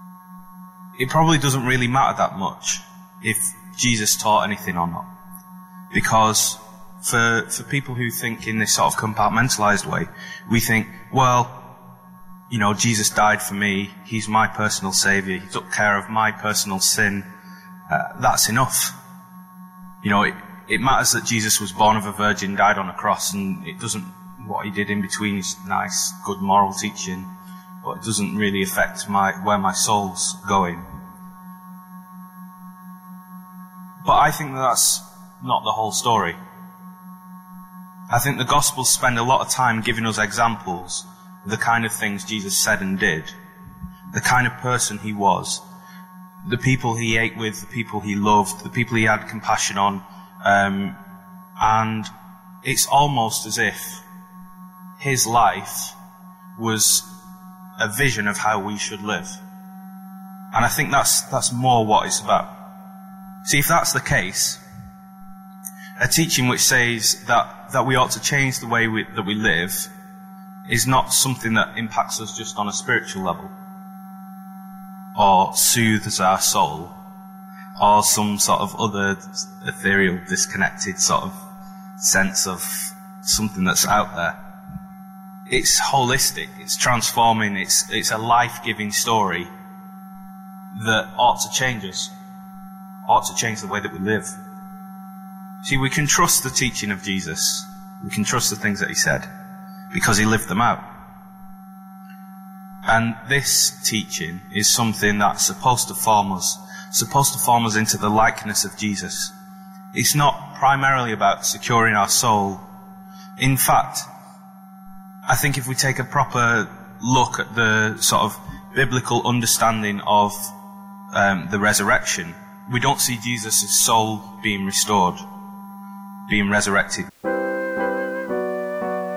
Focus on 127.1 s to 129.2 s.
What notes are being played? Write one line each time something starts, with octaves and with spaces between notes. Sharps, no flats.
G3 C4 E4 G4 B4 C5
G3 C4 E4 G4 B4
F#3 B3 F#4 D5
F#3 B3 F#4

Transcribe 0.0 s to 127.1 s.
it probably doesn't really matter that much if Jesus taught anything or not. Because for, for people who think in this sort of compartmentalized way, we think, well, you know, Jesus died for me. He's my personal savior. He took care of my personal sin. Uh, that's enough. You know, it, it matters that Jesus was born of a virgin, died on a cross, and it doesn't, what he did in between is nice, good moral teaching, but it doesn't really affect my, where my soul's going. But I think that that's not the whole story. I think the Gospels spend a lot of time giving us examples of the kind of things Jesus said and did, the kind of person he was, the people he ate with, the people he loved, the people he had compassion on, um, and it's almost as if his life was a vision of how we should live. And I think that's, that's more what it's about. See, if that's the case, a teaching which says that, that we ought to change the way we, that we live is not something that impacts us just on a spiritual level or soothes our soul or some sort of other ethereal, disconnected sort of sense of something that's out there. It's holistic, it's transforming, it's, it's a life-giving story that ought to change us, ought to change the way that we live. See, we can trust the teaching of Jesus. We can trust the things that he said because he lived them out. And this teaching is something that's supposed to form us, supposed to form us into the likeness of Jesus. It's not primarily about securing our soul. In fact, I think if we take a proper look at the sort of biblical understanding of um, the resurrection, we don't see Jesus' soul being restored, being resurrected.